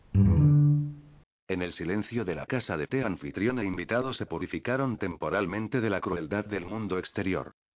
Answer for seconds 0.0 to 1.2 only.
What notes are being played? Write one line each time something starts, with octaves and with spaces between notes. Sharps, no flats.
G2
E2
D3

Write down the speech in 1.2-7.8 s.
En el silencio de la casa de té anfitrión e invitado se purificaron temporalmente de la crueldad del mundo exterior.